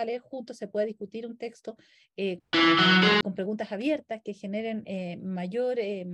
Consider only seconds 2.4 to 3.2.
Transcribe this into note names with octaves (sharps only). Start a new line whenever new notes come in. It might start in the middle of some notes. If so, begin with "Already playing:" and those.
E3
F#3
G#3